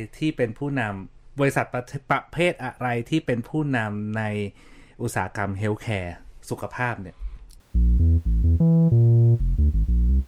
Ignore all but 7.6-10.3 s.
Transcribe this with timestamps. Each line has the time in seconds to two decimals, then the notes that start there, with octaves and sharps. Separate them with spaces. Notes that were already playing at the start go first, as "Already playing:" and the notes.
7.74 A#1
7.99 E2
8.25 A1
8.44 E2
8.60 E3
8.91 A#2
9.39 F1
9.58 D2
9.73 G#1
9.88 A#1
10.08 C2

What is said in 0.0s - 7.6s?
ที่เป็นผู้นำ บริษัทประประเภทอะไรที่เป็นผู้นำใน อุตสาหกรรม healthcare สุขภาพเนี่ย